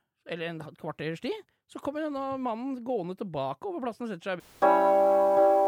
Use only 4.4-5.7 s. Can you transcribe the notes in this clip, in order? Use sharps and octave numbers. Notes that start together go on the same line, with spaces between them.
G3 C#4 E4 C#5
G3 C#4 E4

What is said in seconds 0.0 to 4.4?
eller en kvarters tid, så kommer denne mannen gående tilbake over plassen og setter seg